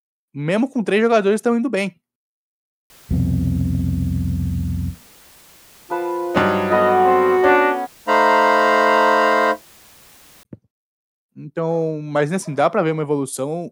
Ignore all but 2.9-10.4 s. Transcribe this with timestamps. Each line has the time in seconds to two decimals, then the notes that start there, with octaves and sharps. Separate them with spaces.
3.11 C2 F2 B2
5.90 F3 F4 B4 A5
6.35 G2 F#3 D#4
6.71 A3 B3 F#4 D#5 F#5
7.05 C4
7.44 C#4 D4
8.08 A3 D#4 C5 F5 A#5 B5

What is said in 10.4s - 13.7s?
Então, mas assim, dá para ver uma evolução.